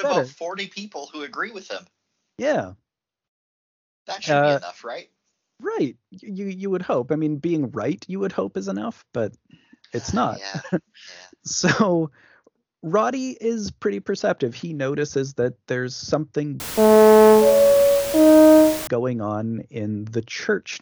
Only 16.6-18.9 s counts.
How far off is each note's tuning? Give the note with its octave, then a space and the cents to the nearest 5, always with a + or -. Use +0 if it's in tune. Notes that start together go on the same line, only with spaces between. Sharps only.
A3 -30
C#5 +25
D#4 +0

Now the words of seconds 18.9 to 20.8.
going on in the church